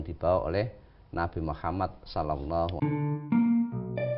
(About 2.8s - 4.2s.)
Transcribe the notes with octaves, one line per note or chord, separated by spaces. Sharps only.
D3
A#3
B1
D5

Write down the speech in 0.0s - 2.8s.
dibawa oleh Nabi Muhammad Sallallahu